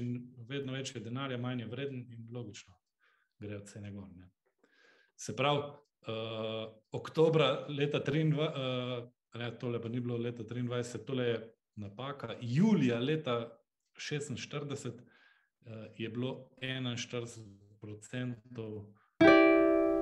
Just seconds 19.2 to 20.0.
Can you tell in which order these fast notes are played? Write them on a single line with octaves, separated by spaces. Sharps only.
E4 G4 D5